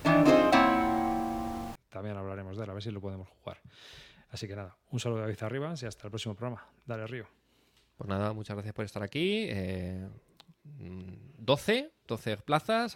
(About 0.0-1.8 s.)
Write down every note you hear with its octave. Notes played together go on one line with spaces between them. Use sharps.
D#3 E3 D4
C4 D#4 F4 G#4 B4 C5
A#2 A#3 C4 E4 C#5 F#5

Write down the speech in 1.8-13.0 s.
También hablaremos de él, a ver si lo podemos jugar. Así que nada, un saludo de David Arribas y hasta el próximo programa. Dale, Río. Pues nada, muchas gracias por estar aquí. Eh, mm, 12, 12 plazas.